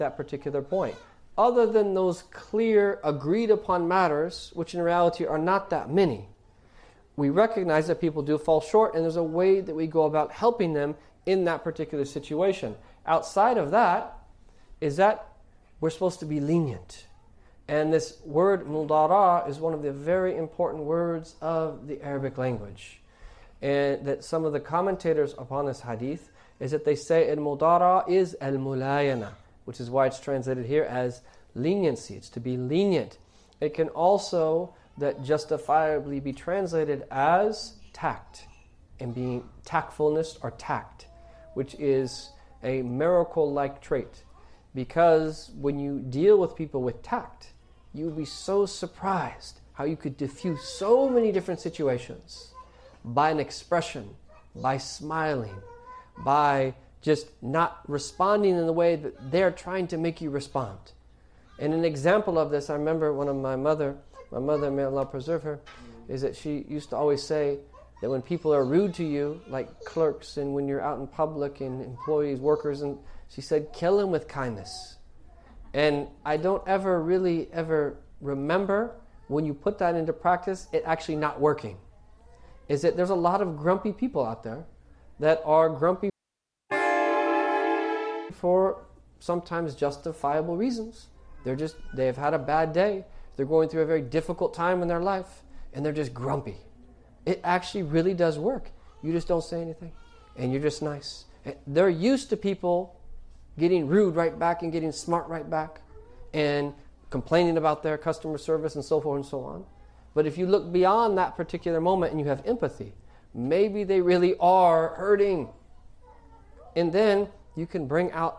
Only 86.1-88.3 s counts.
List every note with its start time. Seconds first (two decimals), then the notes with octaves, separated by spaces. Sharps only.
86.71 D4 E4 F4 G4 A4 F5 G#5